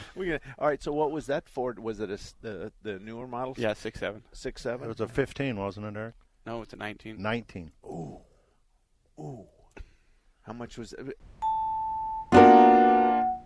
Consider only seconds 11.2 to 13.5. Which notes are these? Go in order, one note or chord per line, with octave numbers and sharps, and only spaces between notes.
A5
A#3 B3 D4 F4 F#4 A#4 F#5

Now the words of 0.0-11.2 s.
we can. All right. So, what was that Ford? Was it a s the the newer model? Yeah, six seven. Six seven. It was a 15, wasn't it, Eric? No, it's a nineteen. 19. Ooh, ooh. How much was it?